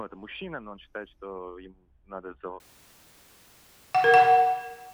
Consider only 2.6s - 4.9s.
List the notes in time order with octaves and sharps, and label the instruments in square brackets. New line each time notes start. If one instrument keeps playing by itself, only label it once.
[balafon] F#5
A#4
F#5